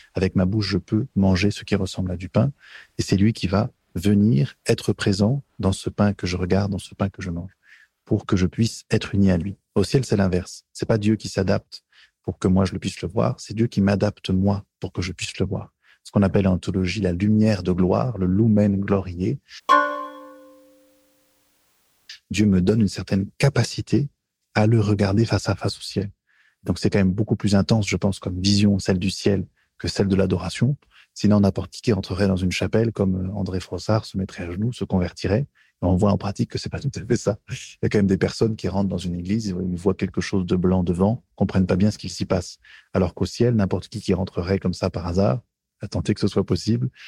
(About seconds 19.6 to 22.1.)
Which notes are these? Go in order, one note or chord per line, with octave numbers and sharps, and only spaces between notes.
D4 C5 C6 C#6